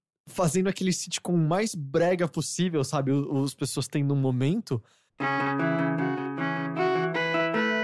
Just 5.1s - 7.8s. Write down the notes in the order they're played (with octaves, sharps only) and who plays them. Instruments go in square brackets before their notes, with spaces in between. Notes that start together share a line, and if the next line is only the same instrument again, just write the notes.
[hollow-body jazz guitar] C#3 [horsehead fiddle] C#4
[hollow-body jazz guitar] C#3
[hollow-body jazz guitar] E3 [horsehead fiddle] E4
[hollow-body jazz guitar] C#3
[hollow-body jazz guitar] C#3 [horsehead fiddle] F#4
[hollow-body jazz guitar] C#3
[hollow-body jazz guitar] E3 [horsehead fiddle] C#4
[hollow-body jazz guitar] C#3
[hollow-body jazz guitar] E4 [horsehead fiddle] F#4
[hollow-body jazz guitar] E3
[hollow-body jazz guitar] E3 [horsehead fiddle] B4
[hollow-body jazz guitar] E4
[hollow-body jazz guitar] A3 [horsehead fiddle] B4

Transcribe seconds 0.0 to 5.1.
fazendo aquele sitcom mais brega possível, sabe? Os pessoas têm num momento.